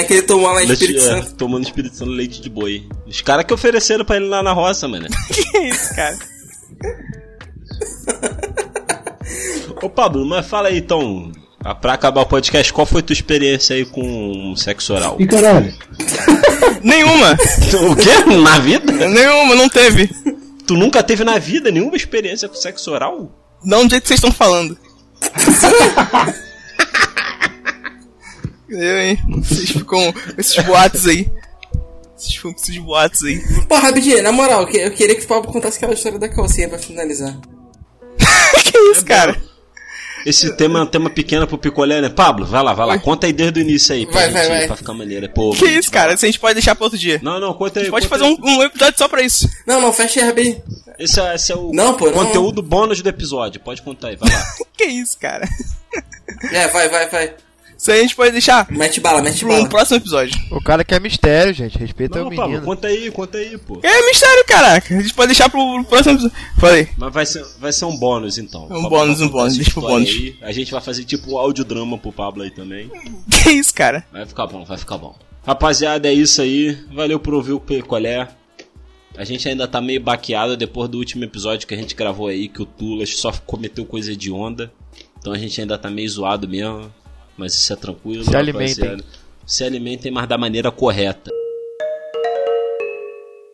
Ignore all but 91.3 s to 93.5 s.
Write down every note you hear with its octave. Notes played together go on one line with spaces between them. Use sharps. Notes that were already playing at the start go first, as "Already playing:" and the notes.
Already playing: A#4
D#5
A#4
F5
C#5
A#4
G#4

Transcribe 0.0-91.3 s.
Que ele tomou lá em Leite, Espírito é, Santo. tomando Espírito Santo leite de boi. Os caras que ofereceram pra ele lá na roça, mano. Que isso, cara? Ô Pablo, mas fala aí então, ah, pra acabar o podcast, qual foi tua experiência aí com sexo oral? E caralho, Nenhuma! O quê? Na vida? Nenhuma, não teve. Tu nunca teve na vida nenhuma experiência com sexo oral? Não do jeito que vocês estão falando. Eu, hein? Vocês ficam com esses boatos aí. Vocês ficam com esses boatos aí. Pô, rapidinho, na moral, eu queria que o Pablo contasse aquela história da calcinha pra finalizar. que isso, cara? Esse tema é um tema pequeno pro picolé, né? Pablo, vai lá, vai lá. Conta aí desde o início aí, pra, Vai, gente, vai, vai. pra ficar maneiro. Pô, Que isso, cara? Isso a gente pode deixar pra outro dia. Não, não, conta aí. Pode conta fazer aí. um, um episódio só pra isso. Não, não, fecha aí. Esse é, esse é o Não, pô, não. conteúdo bônus do episódio. Pode contar aí, vai lá. Que isso, cara? É, vai, vai, vai. Isso aí a gente pode deixar Mete bala, mete bala. um próximo episódio. O cara quer mistério, gente. Respeita Não, o Pablo, menino. conta aí, conta aí, pô. É mistério, caraca. A gente pode deixar pro, pro próximo episódio. Falei. Mas vai ser, vai ser um bônus então. Um Pablo bônus, um bônus, deixa pro bônus. aí. A gente vai fazer tipo um audiodrama pro Pablo aí também. Que isso, cara? Vai ficar bom, vai ficar bom. Rapaziada, é isso aí. Valeu por ouvir o Picolé. A gente ainda tá meio baqueado depois do último episódio que a gente gravou aí, que o Tulas só cometeu coisa de onda. Então a gente ainda tá meio zoado mesmo. Mas isso é tranquilo. Se alimentem. Se alimentem, mas da maneira correta.